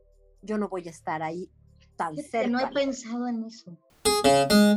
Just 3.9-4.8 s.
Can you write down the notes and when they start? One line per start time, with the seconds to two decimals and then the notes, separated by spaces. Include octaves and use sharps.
4.06 G#4
4.25 C#3
4.50 G#3